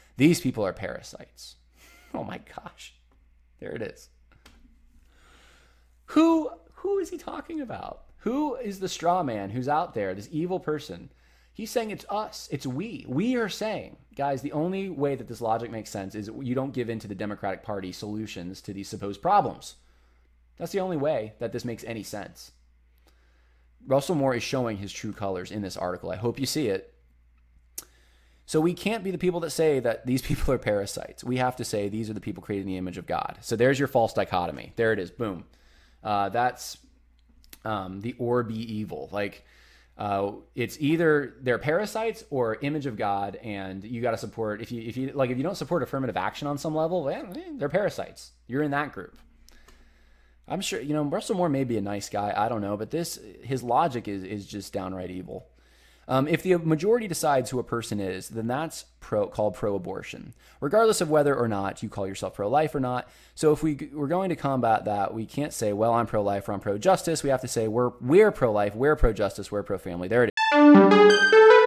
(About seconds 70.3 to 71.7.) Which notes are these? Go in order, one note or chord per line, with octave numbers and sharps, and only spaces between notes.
A5
D4
G3
G#4
G6
A4
B4